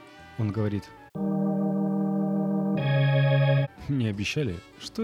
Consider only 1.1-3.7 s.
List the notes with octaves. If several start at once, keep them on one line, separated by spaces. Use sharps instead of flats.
D#3 G3
C#3 C#5 D#5 G#5